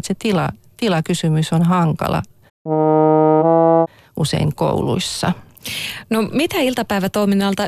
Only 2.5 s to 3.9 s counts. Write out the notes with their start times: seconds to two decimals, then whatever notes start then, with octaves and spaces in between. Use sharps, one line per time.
2.67 D#3
3.42 E3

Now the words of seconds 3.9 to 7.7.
usein kouluissa. No mitä iltapäivätoiminnalta